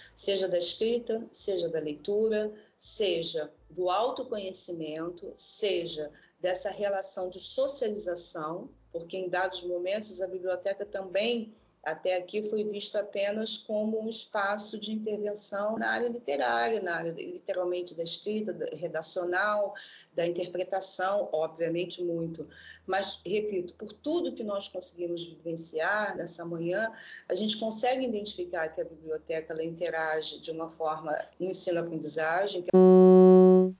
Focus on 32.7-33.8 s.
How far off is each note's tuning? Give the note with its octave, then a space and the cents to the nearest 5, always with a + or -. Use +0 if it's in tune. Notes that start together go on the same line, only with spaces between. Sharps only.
F#3 +0